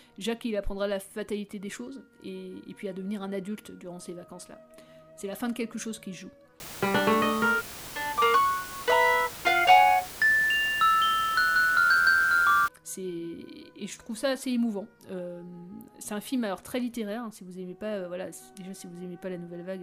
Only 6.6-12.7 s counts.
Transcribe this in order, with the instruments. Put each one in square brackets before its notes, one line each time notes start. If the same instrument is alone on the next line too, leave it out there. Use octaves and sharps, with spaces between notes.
[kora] G3
D4
A3
D#5
A#4
[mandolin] D4
A#3 D6
C#6 F#6
B4 E5 A#5
F4 F5 F#5
C#5 F#5 G#5
[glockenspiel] A6
F7
E6
G7
F#6
F#6
F6
G6
G6
F6
D6